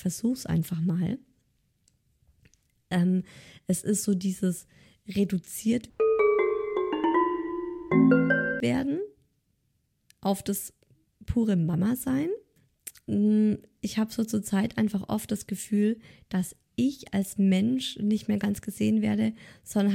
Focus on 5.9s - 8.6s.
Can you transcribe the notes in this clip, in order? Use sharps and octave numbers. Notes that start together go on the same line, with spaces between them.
A4
G#4
F#4
F#4
D#4
E4
F4
E3 A3 C4 F#4
B4
C#5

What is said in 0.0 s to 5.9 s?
versuche es einfach mal. Ähm, es ist so dieses reduziert